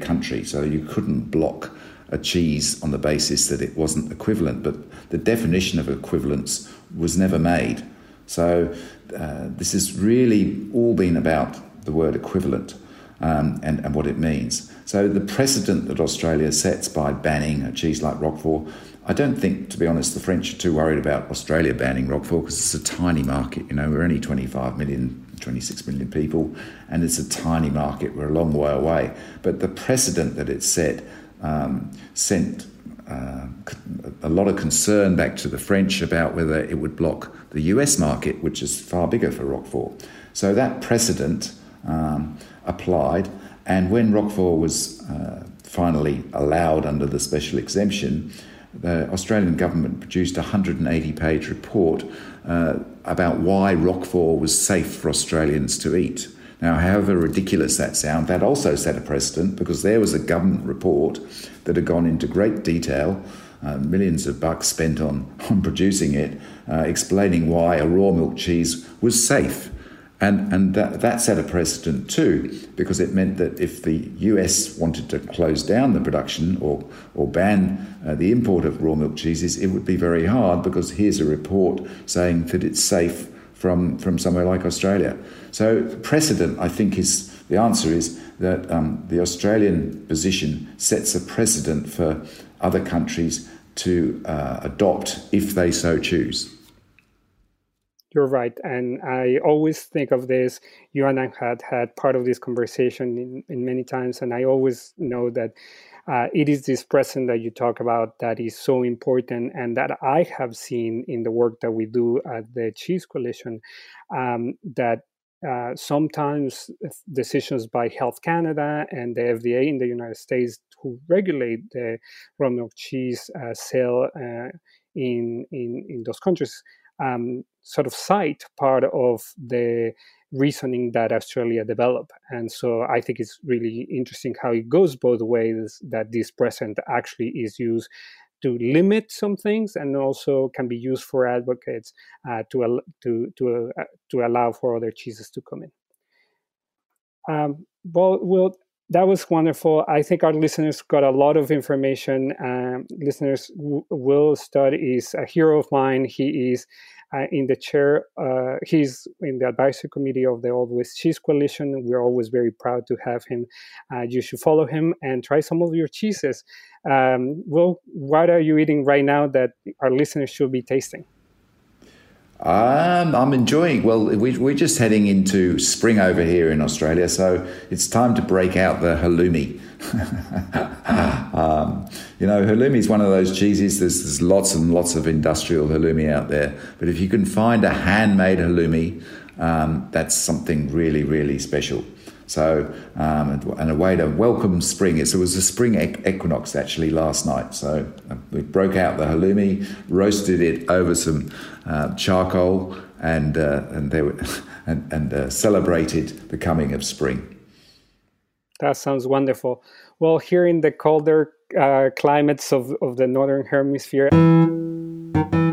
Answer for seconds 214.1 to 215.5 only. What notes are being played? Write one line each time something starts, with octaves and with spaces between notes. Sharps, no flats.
E3
D#3
E3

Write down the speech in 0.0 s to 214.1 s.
country, so you couldn't block a cheese on the basis that it wasn't equivalent. But the definition of equivalence was never made. So uh, this has really all been about the word equivalent um, and, and what it means. So the precedent that Australia sets by banning a cheese like Roquefort I don't think, to be honest, the French are too worried about Australia banning Roquefort because it's a tiny market. You know, we're only 25 million, 26 million people, and it's a tiny market. We're a long way away. But the precedent that it set um, sent uh, a lot of concern back to the French about whether it would block the US market, which is far bigger for Roquefort. So that precedent um, applied, and when Roquefort was uh, finally allowed under the special exemption, the Australian government produced a 180 page report uh, about why Roquefort was safe for Australians to eat. Now, however ridiculous that sounds, that also set a precedent because there was a government report that had gone into great detail, uh, millions of bucks spent on, on producing it, uh, explaining why a raw milk cheese was safe and, and that, that set a precedent too, because it meant that if the US wanted to close down the production or, or ban uh, the import of raw milk cheeses, it would be very hard because here's a report saying that it's safe from, from somewhere like Australia. So, precedent, I think, is the answer is that um, the Australian position sets a precedent for other countries to uh, adopt if they so choose. You're right. And I always think of this. You and I had had part of this conversation in, in many times, and I always know that uh, it is this present that you talk about that is so important, and that I have seen in the work that we do at the Cheese Coalition um, that. Uh, sometimes decisions by Health Canada and the FDA in the United States who regulate the raw milk cheese uh, sale uh, in, in in those countries um, sort of cite part of the reasoning that Australia developed. And so I think it's really interesting how it goes both ways that this present actually is used to limit some things and also can be used for advocates uh, to, to, to, uh, to allow for other cheeses to come in. Um, well, we'll that was wonderful. I think our listeners got a lot of information. Um, listeners, Will Studd is a hero of mine. He is uh, in the chair, uh, he's in the advisory committee of the Oldways Cheese Coalition. We're always very proud to have him. Uh, you should follow him and try some of your cheeses. Um, Will, what are you eating right now that our listeners should be tasting? Um, I'm enjoying. Well, we, we're just heading into spring over here in Australia, so it's time to break out the halloumi. um, you know, halloumi is one of those cheeses. There's, there's, lots and lots of industrial halloumi out there, but if you can find a handmade halloumi, um, that's something really, really special. So, um, and a way to welcome spring. It was a spring equinox actually last night. So uh, we broke out the halloumi, roasted it over some uh, charcoal, and uh, and they were, and, and uh, celebrated the coming of spring. That sounds wonderful. Well, here in the colder uh, climates of, of the northern hemisphere,